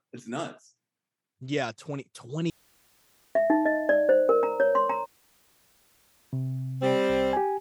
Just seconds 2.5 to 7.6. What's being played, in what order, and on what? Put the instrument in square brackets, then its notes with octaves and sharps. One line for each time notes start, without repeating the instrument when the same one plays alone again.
[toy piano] E5
D#4
D#5
D5
C5
A#4
A#5
C#5
C6
A#5
[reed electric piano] C3
[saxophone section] G3 C4
[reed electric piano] C2
G4 G#5